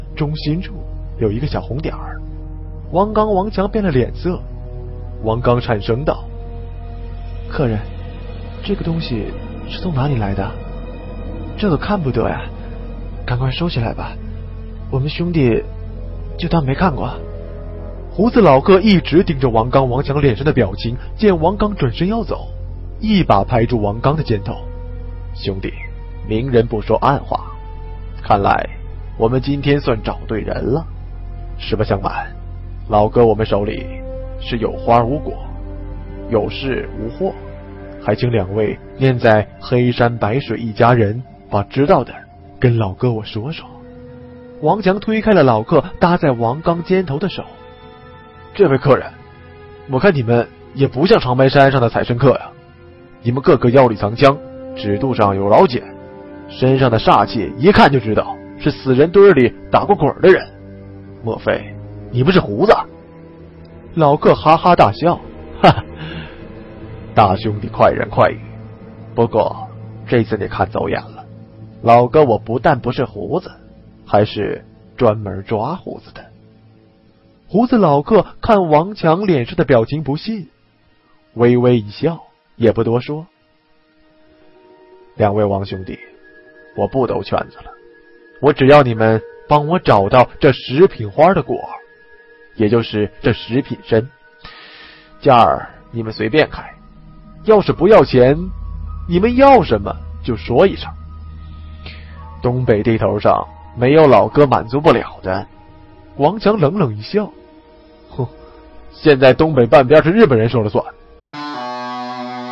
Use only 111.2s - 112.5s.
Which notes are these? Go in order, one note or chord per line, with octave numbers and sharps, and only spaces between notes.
D3
B2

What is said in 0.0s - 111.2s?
中心处有一个小红点儿。王刚、王强变了脸色。王刚颤声道：“客人，这个东西是从哪里来的？这个看不得呀，赶快收起来吧。我们兄弟就当没看过。”胡子老哥一直盯着王刚、王强脸上的表情，见王刚转身要走，一把拍住王刚的肩头：“兄弟，明人不说暗话，看来……”我们今天算找对人了。实不相瞒，老哥，我们手里是有花无果，有事无货，还请两位念在黑山白水一家人，把知道的跟老哥我说说。王强推开了老哥搭在王刚肩头的手。这位客人，我看你们也不像长白山上的采参客呀，你们个个腰里藏枪，指肚上有老茧，身上的煞气一看就知道。是死人堆里打过滚的人，莫非你不是胡子？老客哈哈大笑，哈哈，大兄弟快人快语。不过这次你看走眼了，老哥我不但不是胡子，还是专门抓胡子的。胡子老客看王强脸上的表情不信，微微一笑，也不多说。两位王兄弟，我不兜圈子了。我只要你们帮我找到这十品花的果，也就是这十品参，价儿你们随便开。要是不要钱，你们要什么就说一声。东北地头上没有老哥满足不了的。王强冷冷一笑，哼，现在东北半边是日本人说了算，